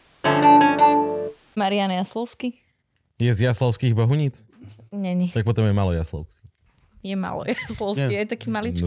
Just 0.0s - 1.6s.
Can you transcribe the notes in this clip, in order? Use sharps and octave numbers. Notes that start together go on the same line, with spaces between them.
G2 D3 F3 A3 C#4
D4
C#4
D4